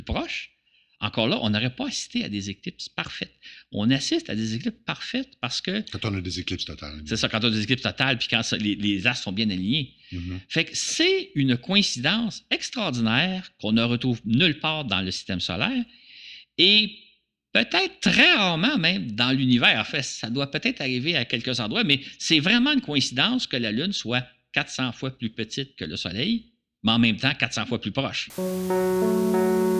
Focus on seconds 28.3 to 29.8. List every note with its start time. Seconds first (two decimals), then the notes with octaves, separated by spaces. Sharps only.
28.38 F#3
28.70 F#3
29.02 A3
29.34 F#3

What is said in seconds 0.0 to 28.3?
proche, encore là, on n'aurait pas assisté à des éclipses parfaites. On assiste à des éclipses parfaites parce que. Quand on a des éclipses totales. C'est ça, quand on a des éclipses totales, puis quand ça, les, les, astres sont bien alignés. Mm-hmm. Fait que c'est une coïncidence extraordinaire qu'on ne retrouve nulle part dans le système solaire et peut-être très rarement même dans l'univers. En fait, ça doit peut-être arriver à quelques endroits, mais c'est vraiment une coïncidence que la Lune soit 400 fois plus petite que le Soleil mais en même temps 400 fois plus proche.